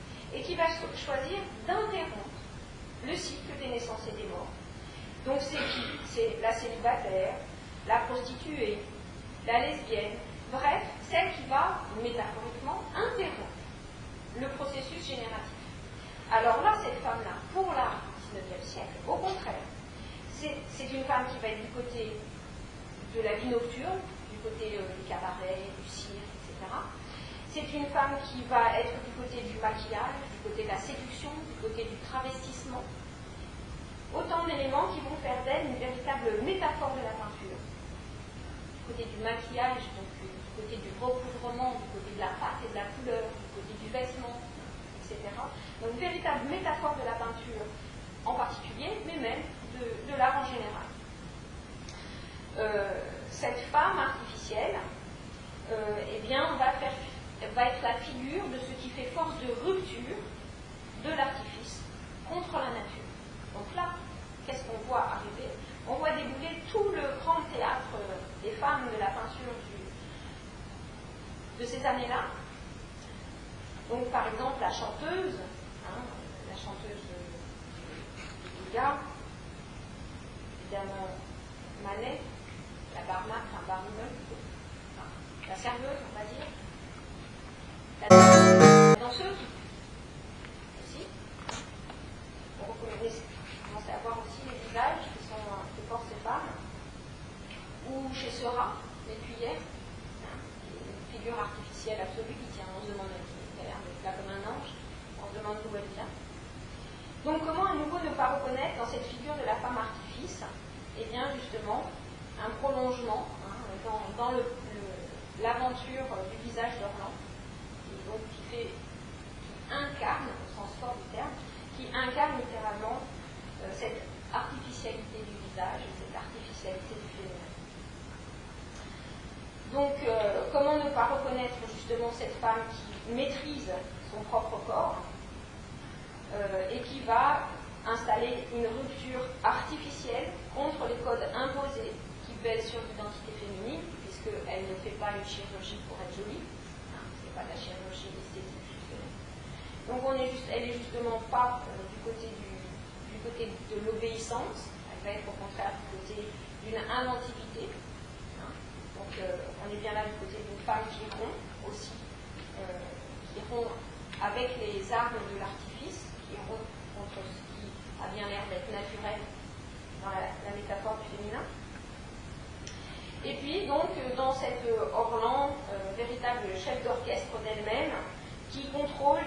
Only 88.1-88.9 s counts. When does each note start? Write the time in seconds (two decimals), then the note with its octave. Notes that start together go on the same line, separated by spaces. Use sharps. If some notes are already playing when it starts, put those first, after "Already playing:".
Already playing: A2 F#3 A3
88.20 F#4
88.32 E4
88.60 D#3 G#3